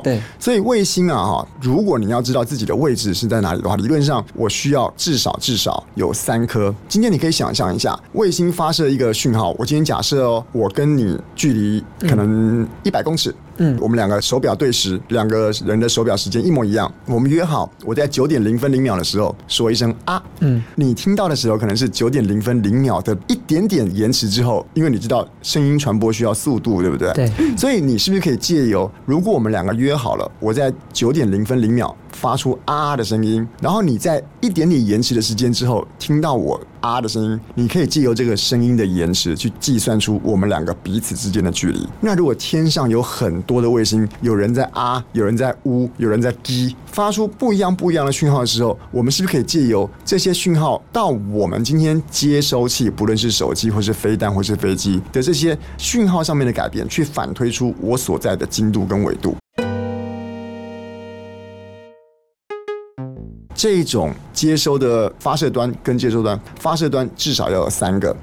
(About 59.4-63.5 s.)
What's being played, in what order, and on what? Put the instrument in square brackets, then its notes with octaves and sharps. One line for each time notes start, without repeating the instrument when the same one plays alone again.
[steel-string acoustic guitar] G2 G5 [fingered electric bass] A#3 [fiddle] A#4 D#5 [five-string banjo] B4
[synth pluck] G#4
G#4
C3
A1